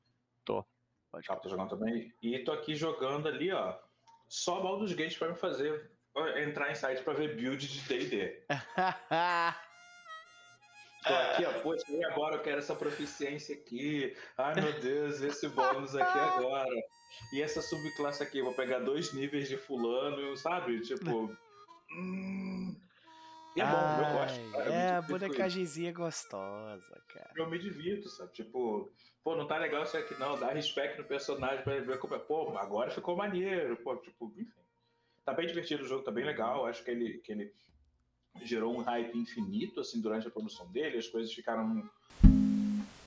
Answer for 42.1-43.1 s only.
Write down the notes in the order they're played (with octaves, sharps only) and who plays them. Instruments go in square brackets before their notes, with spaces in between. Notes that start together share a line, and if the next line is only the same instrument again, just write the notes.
[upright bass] G#3 C4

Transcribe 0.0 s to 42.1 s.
Tô. Pode Capo tá jogando também. E tô aqui jogando ali, ó, só Baldur's Gate para me fazer entrar em site para ver build de D&D. Tô aqui, ó, poxa, e agora eu quero essa proficiência aqui. Ai, meu Deus, esse bônus aqui agora. E essa subclasse aqui, vou pegar dois níveis de fulano, sabe? Tipo. Hum... E é bom, Ai, eu gosto. Cara, é, a bonecagemzinha gostosa, cara. Eu me divirto, sabe? Tipo, pô, não tá legal isso aqui, não. Dá respeito no personagem pra ver como é. Pô, agora ficou maneiro. Pô, tipo, enfim. Tá bem divertido o jogo, tá bem legal. Acho que ele, que ele gerou um hype infinito assim durante a produção dele, as coisas ficaram